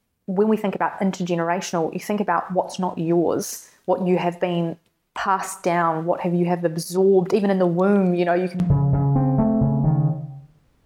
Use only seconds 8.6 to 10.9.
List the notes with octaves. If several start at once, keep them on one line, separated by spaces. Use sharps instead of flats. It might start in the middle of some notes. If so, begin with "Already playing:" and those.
Already playing: F3
C#3
C#3
C4
A3
C#3
D#3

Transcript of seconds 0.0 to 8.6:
when we think about intergenerational, you think about what's not yours, what you have been passed down, what have you have absorbed, even in the womb, you know, you can